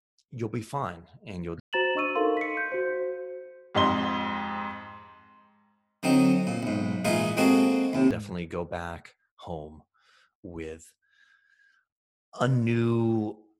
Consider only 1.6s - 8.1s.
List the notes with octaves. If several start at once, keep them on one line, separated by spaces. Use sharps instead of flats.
F#4 C5 A#5 A6 E7 F#7
D4 D#5 C#6 E6 D#7
D#4 A4 A#4 F5 C6
B6 C#7
G6
F#4 C5
F2 G#2 G4 D#5 C6 G7
D3 F#3 C4 D#4
A#2
B1 G#2
A#2 E3 G#3 D#4 F4 G#4
G#3 A#3 C4 F#4 G#4 A4
D#2 C3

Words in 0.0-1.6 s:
you'll be fine and you'll mm.